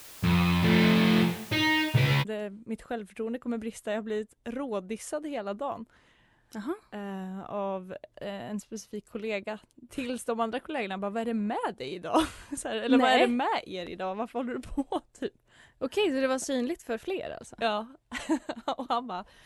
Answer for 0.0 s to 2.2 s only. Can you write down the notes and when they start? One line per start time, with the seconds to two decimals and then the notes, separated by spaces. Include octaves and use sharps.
0.23 F2
0.63 F3 A3
1.52 D#4
1.95 C#2 B4